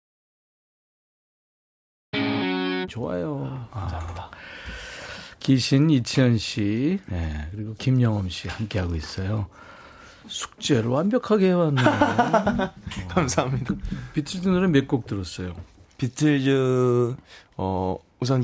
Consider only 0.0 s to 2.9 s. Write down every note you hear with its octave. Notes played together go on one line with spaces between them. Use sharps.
A2 G#3 C#4
F#3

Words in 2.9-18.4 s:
좋아요. 감사합니다. 기신 이치현 씨, 네, 그리고 김영엄 씨 함께하고 있어요. 숙제를 완벽하게 해왔네요. 감사합니다. 비틀즈 노래 몇곡 들었어요? 비틀즈 어 우선